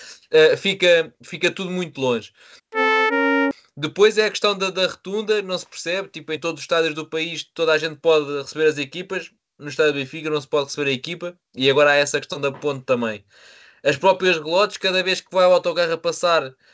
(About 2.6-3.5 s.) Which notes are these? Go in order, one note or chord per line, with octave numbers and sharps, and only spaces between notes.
C4 A4
C#4 A#4